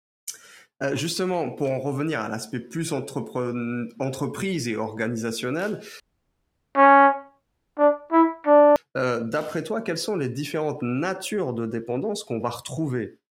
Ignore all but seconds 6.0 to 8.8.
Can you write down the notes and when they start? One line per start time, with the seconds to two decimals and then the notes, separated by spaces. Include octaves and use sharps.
6.76 C#4
7.78 D4
8.12 E4
8.46 D4